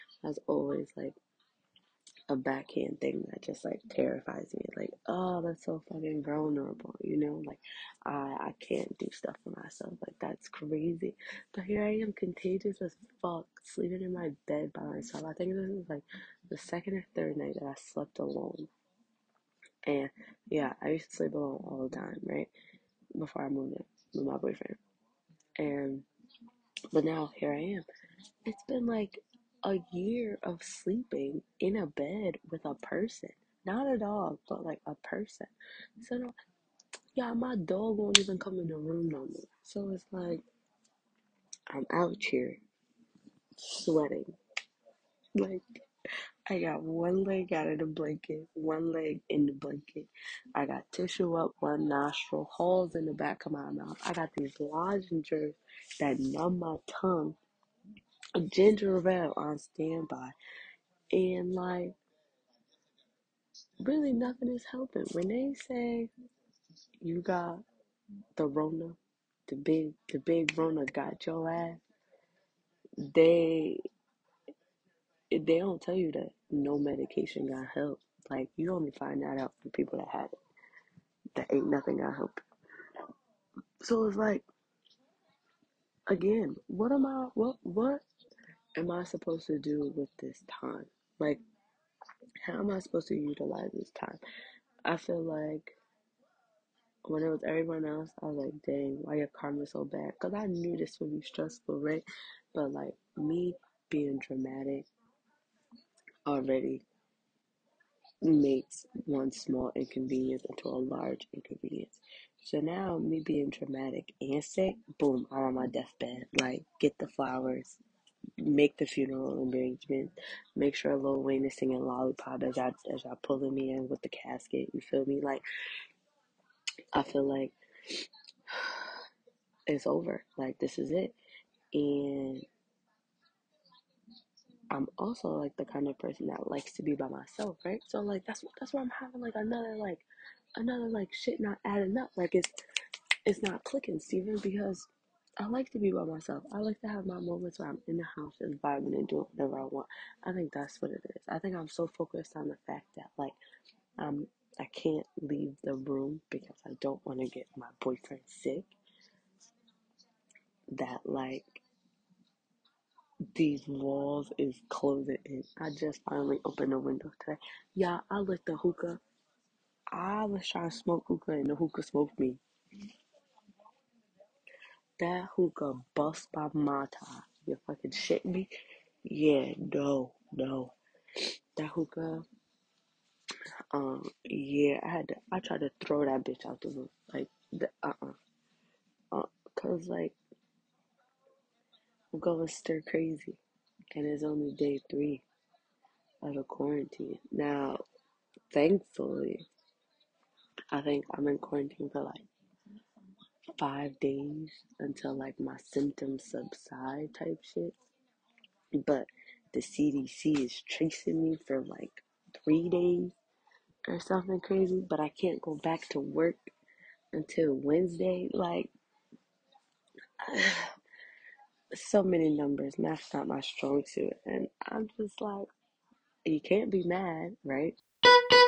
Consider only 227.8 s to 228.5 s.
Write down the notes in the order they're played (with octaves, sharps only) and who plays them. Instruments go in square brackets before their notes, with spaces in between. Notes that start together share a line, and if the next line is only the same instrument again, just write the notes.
[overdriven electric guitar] B4
B4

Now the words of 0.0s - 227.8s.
as always like a backhand thing that just like terrifies me. Like, oh, that's so fucking vulnerable, you know? Like, I I can't do stuff for myself. Like, that's crazy. But here I am, contagious as fuck, sleeping in my bed by myself. I think this is like the second or third night that I slept alone. And yeah, I used to sleep alone all the time, right? Before I moved in with my boyfriend. And but now here I am. It's been like a year of sleeping in a bed with a person. Not a dog, but like a person. So, no, yeah, my dog won't even come in the room no more. So it's like, I'm out here sweating. Like, I got one leg out of the blanket, one leg in the blanket. I got tissue up one nostril, Halls in the back of my mouth. I got these lozenges that numb my tongue, ginger ale on standby. And like, really nothing is helping. When they say you got the Rona, the big the big Rona got your ass, they they don't tell you that no medication got help. Like you only find that out from people that had it. That ain't nothing got help. So it's like again, what am I what what am I supposed to do with this time? Like how am I supposed to utilize this time? I feel like when it was everyone else, I was like, dang, why your karma so bad? Because I knew this would be stressful, right? But like me being dramatic already makes one small inconvenience into a large inconvenience. So now me being dramatic and sick, boom, I'm on my deathbed. Like, get the flowers, make the funeral arrangements, make sure Lil Wayne is singing Lollipop as I as I pulling me in with the casket. You feel me? Like I feel like it's over. Like this is it. And I'm also like the kind of person that likes to be by myself, right? So like that's that's why I'm having like another like another like shit not adding up. Like it's it's not clicking, Steven, because I like to be by myself. I like to have my moments where I'm in the house and vibing and doing whatever I want. I think that's what it is. I think I'm so focused on the fact that like um I can't leave the room because I don't want to get my boyfriend sick. That like these walls is closing in. I just finally opened the window today. Yeah, I lit the hookah. I was trying to smoke hookah and the hookah smoked me. That hookah bust my time. You fucking shit me? Yeah, no, no. That hookah, um, yeah, I had to, I tried to throw that bitch out the room. Like, the, uh-uh. Uh, cause like, I'm going stir crazy. And it's only day three of the quarantine. Now, thankfully, I think I'm in quarantine for like five days until like my symptoms subside type shit. But the CDC is tracing me for like three days or something crazy, but I can't go back to work until Wednesday. Like, so many numbers. Math's not my strong suit. And I'm just like, you can't be mad, right?